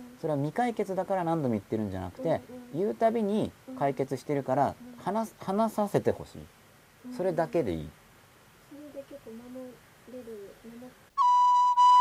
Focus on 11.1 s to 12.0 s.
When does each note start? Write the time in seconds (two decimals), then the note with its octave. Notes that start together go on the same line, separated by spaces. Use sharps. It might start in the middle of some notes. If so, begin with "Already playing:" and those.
11.17 C#6
11.21 B5
11.76 B5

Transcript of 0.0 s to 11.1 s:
それは未解決だから何度も言ってるんじゃなくて言うたびに解決してるから話す話させてほしい。それだけでいい。それで結構守れる守